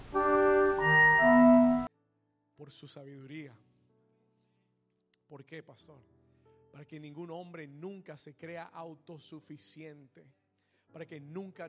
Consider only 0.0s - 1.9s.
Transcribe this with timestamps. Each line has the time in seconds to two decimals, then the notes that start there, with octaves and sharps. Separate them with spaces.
0.15 D4 G4
0.80 D#3 A#5
1.19 B3 E5